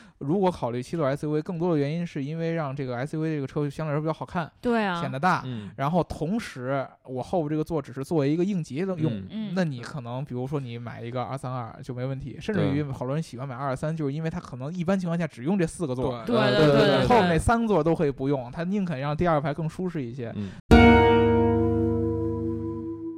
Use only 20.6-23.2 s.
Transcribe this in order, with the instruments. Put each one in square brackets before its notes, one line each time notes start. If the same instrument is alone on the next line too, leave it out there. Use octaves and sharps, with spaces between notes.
[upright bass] D#2 G#2 [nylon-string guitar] A#3 [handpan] D#4 A#4 F#5 [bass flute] E4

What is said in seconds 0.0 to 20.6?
如果考虑七座 SUV，更多的原因是因为让这个 SUV 这个车相对来说比较好看，对啊，显得大。嗯。然后同时，我后边这个座只是作为一个应急的用，那你可能比如说你买一个二三二就没问题，甚至于好多人喜欢买二三，就是因为它可能一般情况下只用这四个座，对。对对对对后面那三个座都可以不用，他宁肯让第二排更舒适一些，嗯。